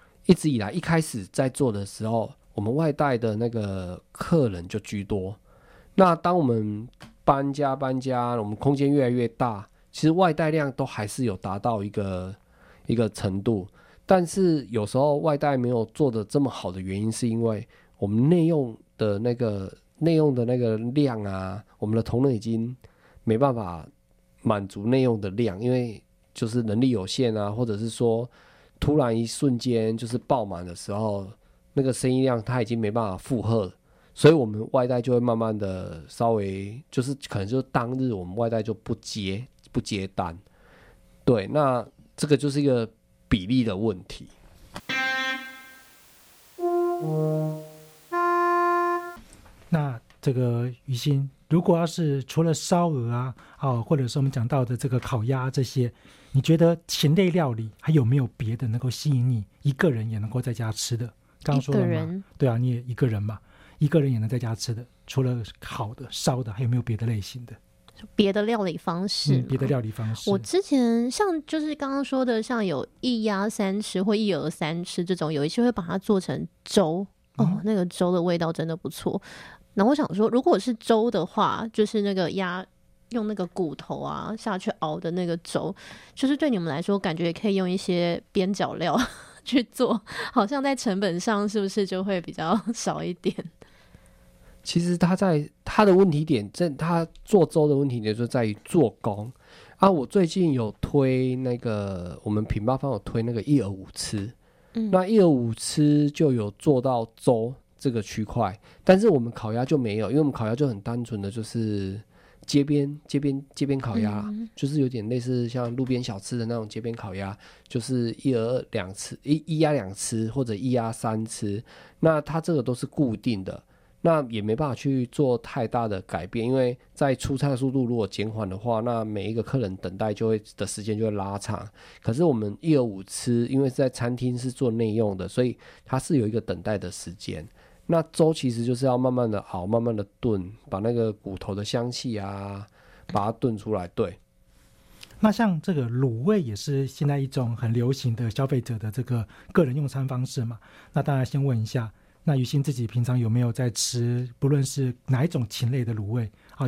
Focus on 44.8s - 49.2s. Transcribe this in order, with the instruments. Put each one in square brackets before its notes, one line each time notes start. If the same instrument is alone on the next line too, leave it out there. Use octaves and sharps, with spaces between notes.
[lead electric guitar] C4
[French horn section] F4
D#3
[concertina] F4